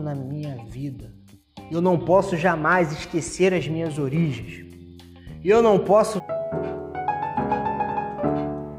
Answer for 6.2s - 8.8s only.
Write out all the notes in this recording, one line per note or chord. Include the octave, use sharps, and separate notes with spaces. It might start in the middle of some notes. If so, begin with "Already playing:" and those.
Already playing: F#5 G#5
E5
E2 D3 F#3
F#5
G#5
A5
C#2 B2 F#3 G#5
G#5
A5
G#5
A5
G#5
D5
D2 D3 F#3 E5